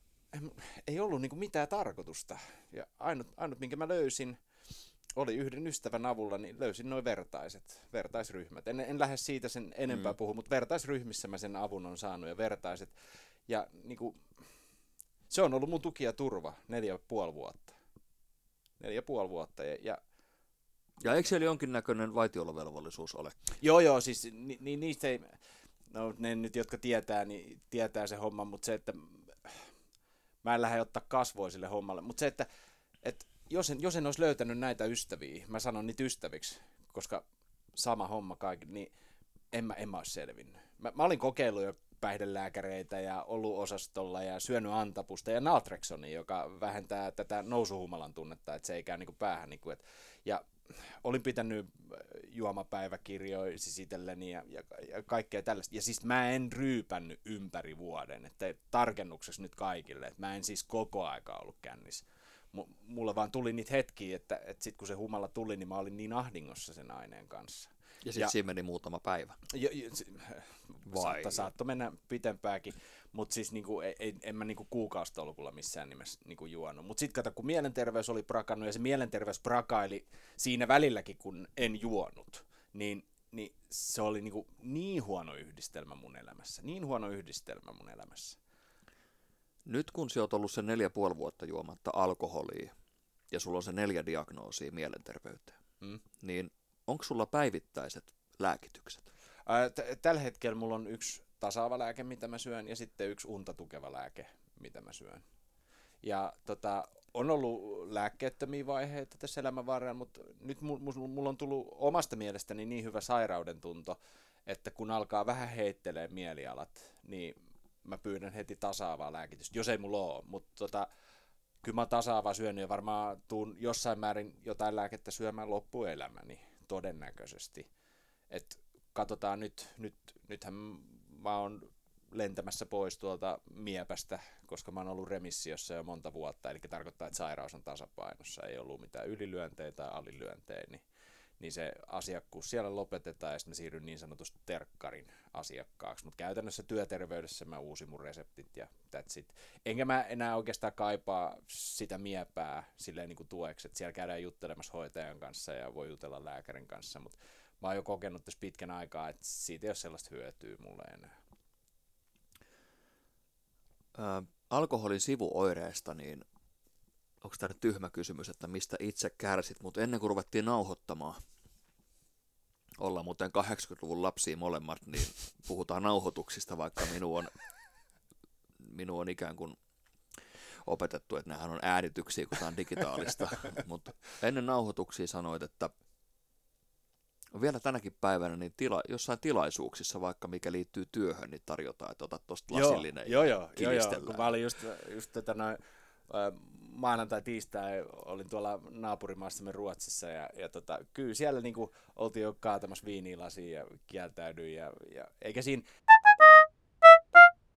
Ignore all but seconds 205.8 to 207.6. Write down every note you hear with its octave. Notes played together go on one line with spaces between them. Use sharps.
A5
G#5
D#5
E5
F5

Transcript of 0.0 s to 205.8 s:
ei, ollut niin mitään tarkoitusta. Ja ainut, ainut, minkä mä löysin, oli yhden ystävän avulla, niin löysin noin vertaiset, vertaisryhmät. En, en lähde siitä sen enempää mm. puhua, mutta vertaisryhmissä mä sen avun on saanut ja vertaiset. Ja niin kuin, se on ollut mun tuki ja turva neljä ja puoli vuotta. Neljä ja puoli vuotta. Ja, ja ja eikö siellä jonkinnäköinen vaitiolovelvollisuus ole? Joo, joo, siis ni, ni, niistä ei, no ne nyt, jotka tietää, niin tietää se homma, mutta se, että mä en lähde ottaa kasvoa sille hommalle, mutta se, että, että jos, en, jos en olisi löytänyt näitä ystäviä, mä sanon niitä ystäviksi, koska sama homma kaikki, niin en mä, en mä olisi selvinnyt. Mä, mä olin kokeillut jo päihdelääkäreitä ja ollut osastolla ja syönyt antapusta ja naltreksonia, joka vähentää tätä nousuhumalan tunnetta, että se ei käy niin kuin päähän. Niin kuin, että, ja olin pitänyt juomapäiväkirjoja siis itselleni ja, ja, ja kaikkea tällaista. Ja siis mä en ryypännyt ympäri vuoden, että tarkennuksessa nyt kaikille, että mä en siis koko aika ollut kännissä mulla vaan tuli niitä hetkiä, että, että sitten kun se humala tuli, niin mä olin niin ahdingossa sen aineen kanssa. Ja sitten siinä meni muutama päivä. Jo, jo, se, Vai? Saattoi mennä pitempääkin, mutta siis niinku, ei, en mä niinku kuukausitolkulla missään nimessä niinku juonut. Mutta sitten kato, kun mielenterveys oli prakannut ja se mielenterveys prakaili siinä välilläkin, kun en juonut, niin, niin se oli niinku niin huono yhdistelmä mun elämässä. Niin huono yhdistelmä mun elämässä. Nyt kun sä oot ollut se neljä puoli vuotta juomatta alkoholia ja sulla on se neljä diagnoosia mielenterveyteen, mm. niin onko sulla päivittäiset lääkitykset? Ää, t- tällä hetkellä mulla on yksi tasaava lääke, mitä mä syön, ja sitten yksi unta tukeva lääke, mitä mä syön. Ja tota, on ollut lääkkeettömiä vaiheita tässä elämän varrella, mutta nyt mulla on tullut omasta mielestäni niin hyvä sairauden tunto, että kun alkaa vähän heittelee mielialat, niin mä pyydän heti tasaavaa lääkitystä, jos ei mulla ole, mutta tota, kyllä mä tasaavaa syönyt ja varmaan tuun jossain määrin jotain lääkettä syömään loppuelämäni todennäköisesti. Et katsotaan nyt, nyt, nythän mä oon lentämässä pois tuolta miepästä, koska mä oon ollut remissiossa jo monta vuotta, eli tarkoittaa, että sairaus on tasapainossa, ei ollut mitään ylilyöntejä tai alilyöntejä, niin niin se asiakkuus siellä lopetetaan ja sitten mä siirryn niin sanotusti terkkarin asiakkaaksi. Mutta käytännössä työterveydessä mä uusin mun reseptit ja that's it. Enkä mä enää oikeastaan kaipaa sitä miepää silleen niin kuin tueksi, että siellä käydään juttelemassa hoitajan kanssa ja voi jutella lääkärin kanssa, mutta mä oon jo kokenut tässä pitkän aikaa, että siitä ei ole sellaista hyötyä mulle enää. Ä, alkoholin sivuoireista, niin onko tämä nyt tyhmä kysymys, että mistä itse kärsit, mutta ennen kuin ruvettiin nauhoittamaan, ollaan muuten 80-luvun lapsia molemmat, niin puhutaan nauhoituksista, vaikka minun on, minun on ikään kuin opetettu, että nämähän on äänityksiä, kun tämä on digitaalista. Mutta ennen nauhoituksia sanoit, että vielä tänäkin päivänä niin tila, jossain tilaisuuksissa, vaikka mikä liittyy työhön, niin tarjotaan, että otat tuosta lasillinen joo, joo, joo, joo, kun mä olin just, just tätä noin, maanantai, tiistai olin tuolla naapurimaassamme Ruotsissa ja, ja tota, kyllä siellä niinku oltiin jo kaatamassa viinilasiin ja kieltäydyin ja, ja eikä siinä,